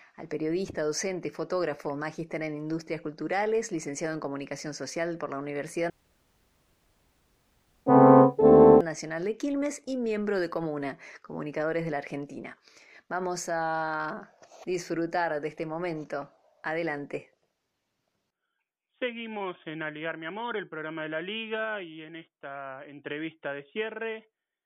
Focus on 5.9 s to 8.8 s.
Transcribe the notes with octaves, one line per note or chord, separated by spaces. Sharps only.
C#3 A3 B3 C4
D#2 D3 A3 C4 A4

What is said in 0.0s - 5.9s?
al periodista, docente, fotógrafo, magíster en Industrias Culturales, licenciado en Comunicación Social por la Universidad